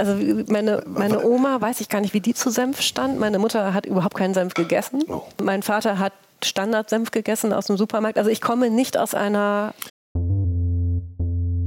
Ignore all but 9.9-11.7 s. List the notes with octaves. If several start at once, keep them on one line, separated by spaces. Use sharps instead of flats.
F2
G2
F2
F2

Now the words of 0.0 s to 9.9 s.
Also meine, meine Oma, weiß ich gar nicht, wie die zu Senf stand. Meine Mutter hat überhaupt keinen Senf gegessen. Oh. Mein Vater hat Standardsenf gegessen aus dem Supermarkt. Also ich komme nicht aus einer